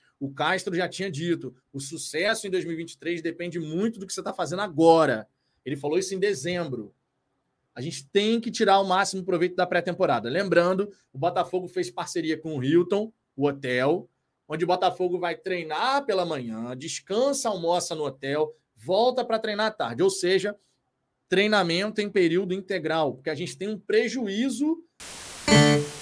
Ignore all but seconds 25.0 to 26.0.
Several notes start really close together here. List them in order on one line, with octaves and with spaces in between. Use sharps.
D4 A3 D3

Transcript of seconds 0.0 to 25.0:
O Castro já tinha dito: o sucesso em 2023 depende muito do que você está fazendo agora. Ele falou isso em dezembro. A gente tem que tirar o máximo proveito da pré-temporada. Lembrando, o Botafogo fez parceria com o Hilton o hotel, onde o Botafogo vai treinar pela manhã, descansa, almoça no hotel, volta para treinar à tarde. Ou seja, treinamento em período integral, porque a gente tem um prejuízo